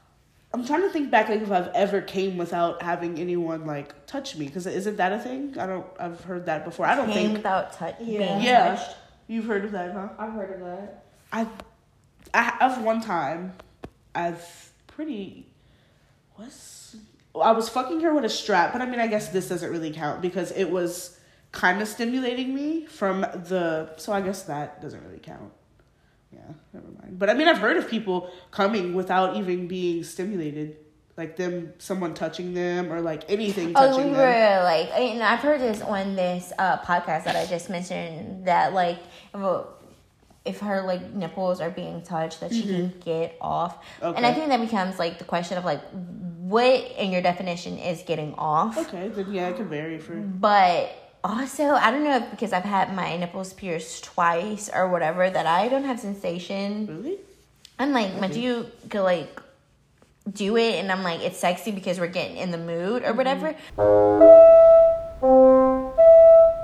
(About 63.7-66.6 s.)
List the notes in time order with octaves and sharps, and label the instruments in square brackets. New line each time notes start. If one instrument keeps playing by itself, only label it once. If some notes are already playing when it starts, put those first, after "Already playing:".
[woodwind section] G#2
E5
C4
E5